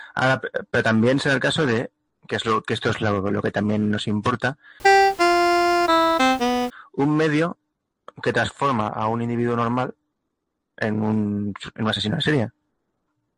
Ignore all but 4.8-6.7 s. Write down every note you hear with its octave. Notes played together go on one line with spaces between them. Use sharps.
G4
F4
E4
C4
B3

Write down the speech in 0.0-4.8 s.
Ahora, pero también será el caso de, que, es lo, que esto es lo, que también nos importa,